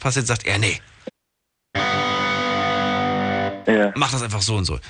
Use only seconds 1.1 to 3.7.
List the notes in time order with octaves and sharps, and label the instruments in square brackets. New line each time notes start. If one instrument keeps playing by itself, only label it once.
[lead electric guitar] G2 B3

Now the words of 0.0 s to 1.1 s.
passiert, sagt er, nee,